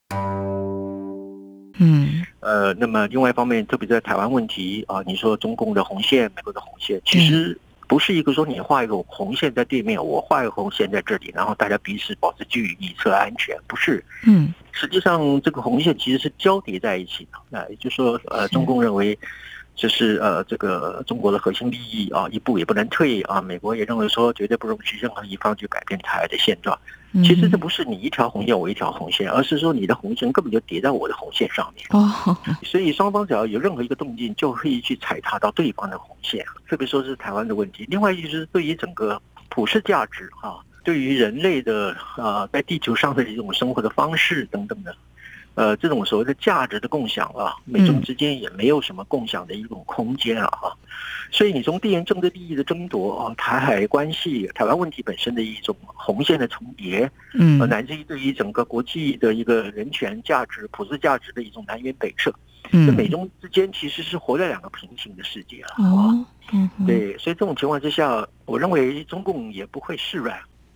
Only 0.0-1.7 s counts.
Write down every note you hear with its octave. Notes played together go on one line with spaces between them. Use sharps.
G2